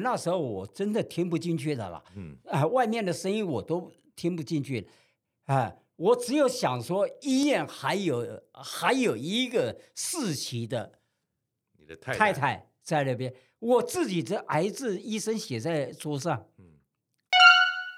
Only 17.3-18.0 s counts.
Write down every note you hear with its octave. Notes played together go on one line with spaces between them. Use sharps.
F#5
F6
F#6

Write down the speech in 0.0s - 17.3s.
那时候我真的听不进去的了。嗯，啊，外面的声音我都听不进去。啊，我只有想说，医院还有还有一个四期的。太太，太太在那边，我自己的癌症医生写在桌上，嗯，